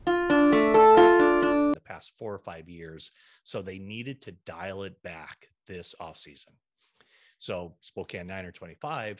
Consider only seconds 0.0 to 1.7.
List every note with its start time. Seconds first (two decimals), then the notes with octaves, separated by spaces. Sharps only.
0.07 F4
0.30 D4
0.52 A3
0.74 A4
0.97 F4
1.19 D4
1.42 D4